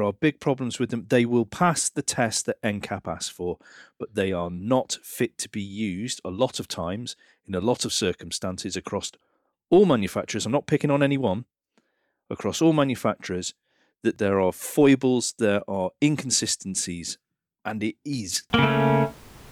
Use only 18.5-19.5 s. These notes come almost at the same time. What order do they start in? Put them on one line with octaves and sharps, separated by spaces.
A#3 C#3 A3 C#4